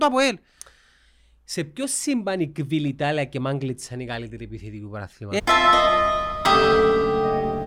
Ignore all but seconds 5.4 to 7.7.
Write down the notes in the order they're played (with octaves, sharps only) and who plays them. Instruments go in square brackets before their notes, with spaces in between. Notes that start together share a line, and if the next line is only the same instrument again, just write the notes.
[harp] G3 [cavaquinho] F4 E5 A5
[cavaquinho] D#5
[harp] F#1 D2 A3 [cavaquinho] G4 E5 D#6
[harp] C#5 D#5